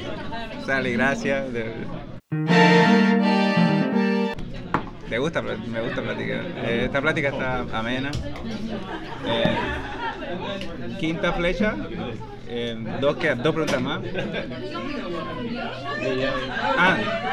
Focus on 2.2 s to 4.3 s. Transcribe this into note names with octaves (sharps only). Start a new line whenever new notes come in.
D#3
D3 F3 A3 D#4 A#4 F5 A5
G3 A#3
D#4 G4 D5 A5
F3 A3
D#3 G3
A3 C4
G3 A#3 G4 A#4 D5 A5